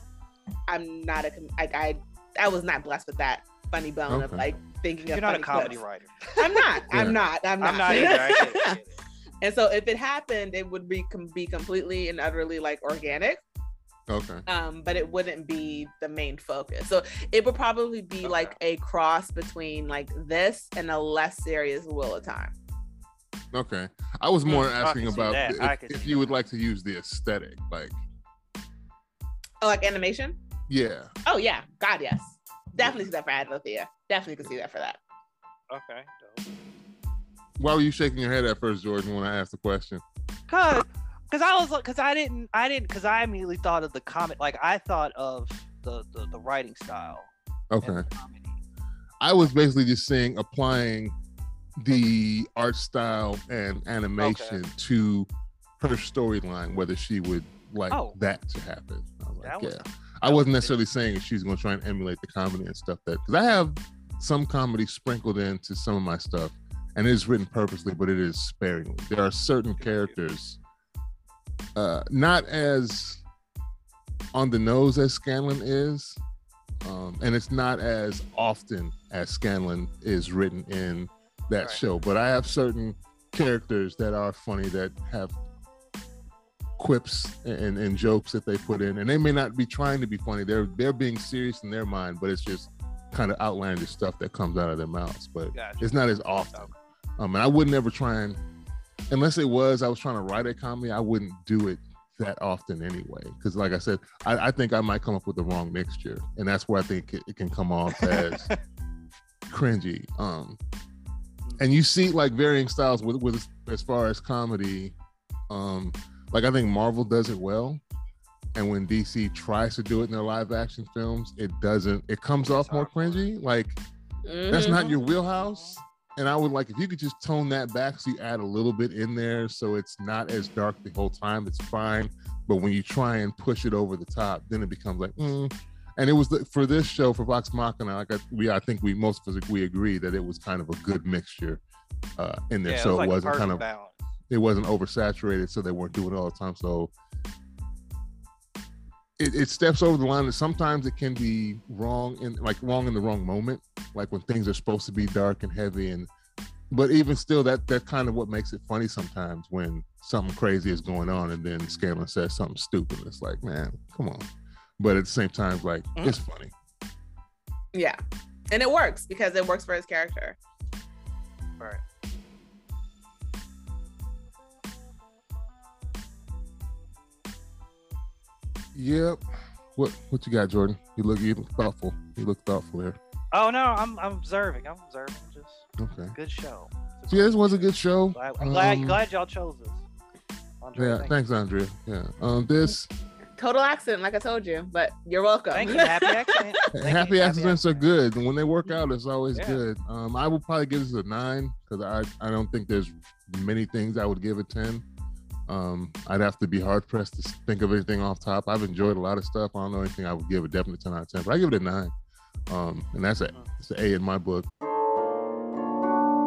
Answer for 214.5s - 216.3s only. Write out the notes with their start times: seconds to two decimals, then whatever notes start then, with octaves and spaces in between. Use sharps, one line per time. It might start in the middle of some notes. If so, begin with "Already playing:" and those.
214.61 D#4 A4 C5 C#5
214.96 A#2 A#3
215.53 D3 F4 C#5
215.82 D4 F#4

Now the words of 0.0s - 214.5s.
I'm not a com- like I I was not blessed with that funny bone of like thinking You're of not a funny comedy clips. writer. I'm not. Yeah. I'm not. I'm not. I'm not either. I get it, I get it. and so if it happened, it would be com- be completely and utterly like organic. Okay. Um, but it wouldn't be the main focus. So it would probably be Okay. like a cross between like this and a less serious Wheel of Time. Okay. I was more Mm, asking about if, if see you would like to use the aesthetic. Like, Oh, like animation? yeah. Oh yeah, God yes, definitely see that for Adalithiel. Definitely could see that for that. Okay. dope. Why were you shaking your head at first, Jordan, when I asked the question? Cause, cause I was like, cause I didn't, I didn't, cause I immediately thought of the comic. Like I thought of the the, the writing style. Okay. I was basically just saying applying the art style and animation to her storyline, whether she would like Oh. that to happen. I was like, That was- yeah. I wasn't necessarily saying she's going to try and emulate the comedy and stuff that because I have some comedy sprinkled into some of my stuff, and it is written purposely, but it is sparingly. There are certain characters, uh, not as on the nose as Scanlan is, um, and it's not as often as Scanlan is written in that Right. show. But I have certain characters that are funny that have quips and, and jokes that they put in, and they may not be trying to be funny. They're they're being serious in their mind, but it's just kind of outlandish stuff that comes out of their mouths. But Gotcha. it's not as often. Um, and I would never try and, unless it was, I was trying to write a comedy, I wouldn't do it that often anyway. Because, like I said, I, I think I might come up with the wrong mixture, and that's where I think it, it can come off as cringy. Um, and you see like varying styles with with as far as comedy. Um, like I think Marvel does it well. And when DC tries to do it in their live action films, it doesn't. It comes off more cringy. Like that's not your wheelhouse. And I would like if you could just tone that back so you add a little bit in there so it's not as dark the whole time, it's fine. But when you try and push it over the top, then it becomes like, mm. and it was the, for this show for Vox Machina. Like I, we, I think we most of us we agree that it was kind of a good mixture uh, in there, Yeah, so it, was like a kind of balance. It wasn't oversaturated, so they weren't doing it all the time. So it, it steps over the line, and sometimes it can be wrong in like wrong in the wrong moment, like when things are supposed to be dark and heavy, and but even still, that that's kind of what makes it funny sometimes when something crazy is going on, and then Scanlan says something stupid. It's like, man, come on. But at the same time, like Mhm. it's funny. Yeah. and it works because it works for his character. Right. Yep. What what you got, Jordan? You look you look thoughtful. You look thoughtful here. Oh no, I'm I'm observing. I'm observing. Just Okay. good show. It's a So, yeah, this was a good show. Glad, I'm glad, Um, glad y'all chose this. Andre, Yeah, thank thanks, Andrea. Yeah. Um, this Total accident, like I told you, but you're welcome. Thank you. Happy accident. Thank you. happy accidents are good, when they work out, it's always Yeah. good. Um, I will probably give this a nine because I I don't think there's many things I would give a ten. Um, I'd have to be hard pressed to think of anything off top. I've enjoyed a lot of stuff. I don't know anything I would give a definite ten out of ten, but I give it a nine. Um, and that's a it's an A in my book.